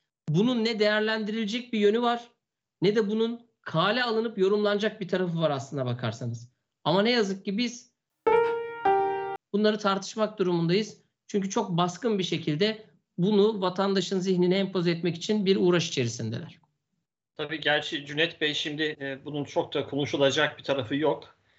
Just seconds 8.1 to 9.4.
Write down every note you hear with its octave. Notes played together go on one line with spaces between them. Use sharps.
A4
A#4
G4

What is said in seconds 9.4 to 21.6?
bunları tartışmak durumundayız. Çünkü çok baskın bir şekilde bunu vatandaşın zihnine empoze etmek için bir uğraş içerisindeler. Tabii gerçi Cüneyt Bey şimdi e, bunun çok da konuşulacak bir tarafı yok.